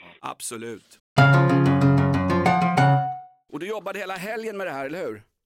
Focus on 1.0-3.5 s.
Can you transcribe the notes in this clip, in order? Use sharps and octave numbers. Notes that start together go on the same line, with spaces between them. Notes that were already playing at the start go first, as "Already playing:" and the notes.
C#3 F5
F3
C#3
F#2
C#3
F#2
F#2
F3
F3 F#5
F3
C#3 F#5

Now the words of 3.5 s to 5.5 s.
Och du jobbade hela helgen med det här, eller hur?